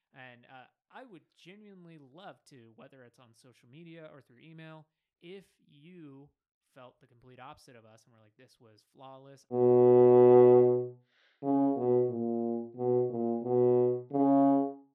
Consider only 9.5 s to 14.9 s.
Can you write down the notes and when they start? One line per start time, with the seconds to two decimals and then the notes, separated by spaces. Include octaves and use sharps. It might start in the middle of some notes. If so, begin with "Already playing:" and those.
Already playing: B2
11.42 C#3
11.76 B2
12.09 A#2
12.76 B2
13.09 A#2
13.43 B2
14.11 C#3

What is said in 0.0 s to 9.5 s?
and uh, I would genuinely love to, whether it's on social media or through email, if you felt the complete opposite of us and were like, this was flawless.